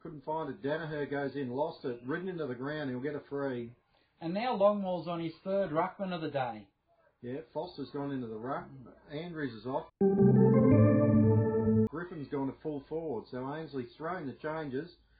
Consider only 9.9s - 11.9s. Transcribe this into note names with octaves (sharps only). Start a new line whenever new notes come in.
G3 G4
C3 G3 A3 G4
A3 A4
C4 C5
C5
A2 A3 D4 D5
A2 A3 A4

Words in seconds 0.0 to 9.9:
Couldn't find it. Danaher goes in, lost it, ridden into the ground. He'll get a free. and now Longmore's on his third ruckman of the day. Yeah, Foster's gone into the ruck. Andrews is off.